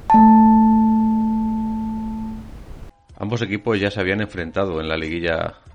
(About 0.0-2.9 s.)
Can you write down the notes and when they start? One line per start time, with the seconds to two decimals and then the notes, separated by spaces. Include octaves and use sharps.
0.10 A3 A5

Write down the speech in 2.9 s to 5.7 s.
Ambos equipos ya se habían enfrentado en la liguilla